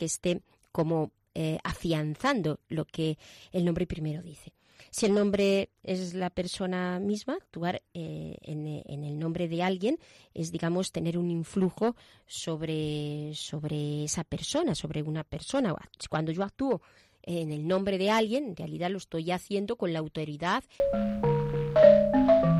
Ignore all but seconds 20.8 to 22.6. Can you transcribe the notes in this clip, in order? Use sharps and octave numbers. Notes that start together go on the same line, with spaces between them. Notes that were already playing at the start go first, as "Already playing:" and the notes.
Already playing: C#5
G#3
D3
D3
D#5
G#3 D5
C4
E5
E3